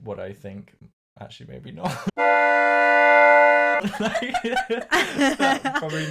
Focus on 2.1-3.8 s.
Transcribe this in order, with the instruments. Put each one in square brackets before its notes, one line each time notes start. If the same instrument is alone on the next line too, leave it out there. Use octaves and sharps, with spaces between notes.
[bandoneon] D4 B4 F5